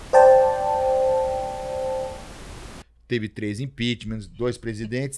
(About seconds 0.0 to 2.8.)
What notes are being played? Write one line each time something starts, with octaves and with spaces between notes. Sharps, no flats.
C5 D5 G5 A5